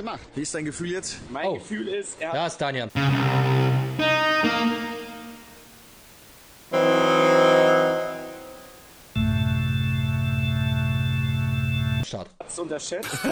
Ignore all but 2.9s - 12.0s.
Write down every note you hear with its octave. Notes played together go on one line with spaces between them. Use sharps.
C#3
C2
D#4
A#3
E3 F#3 C4 D#4
A1 F#2 A2 C3 A3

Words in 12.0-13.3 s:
Start. hat es unterschätzt.